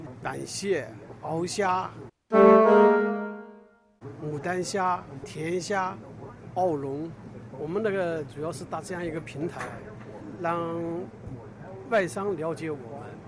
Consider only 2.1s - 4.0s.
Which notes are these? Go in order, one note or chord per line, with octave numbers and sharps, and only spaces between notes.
G3 A3
G#3 A#3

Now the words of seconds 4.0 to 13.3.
牡丹虾、甜虾、澳龙。我们那个主要是搭这样一个平台，让外商了解我们，